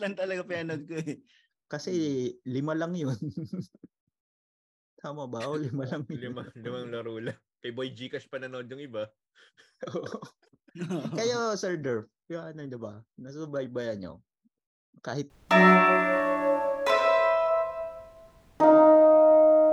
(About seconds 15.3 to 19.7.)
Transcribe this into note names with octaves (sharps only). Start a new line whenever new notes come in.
F#3 D4 E4 A#5
C#5
B4 C5 E5
D#4 F5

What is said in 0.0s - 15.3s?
lang talaga pinanood ko eh. Kasi lima lang yun. Tama ba? O lima lang yun. Lima, limang laro lang. Kay Boy Gcash pa nanood yung iba. Kayo, Sir Durf, yung ano nyo ba? Nasubaybayan nyo? Kahit